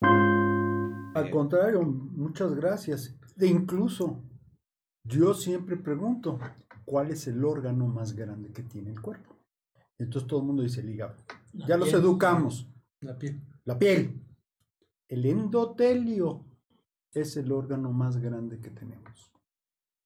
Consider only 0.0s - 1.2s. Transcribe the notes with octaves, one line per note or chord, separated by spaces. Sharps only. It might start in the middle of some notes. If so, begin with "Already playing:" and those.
G#2 C#4 F4 C6 G6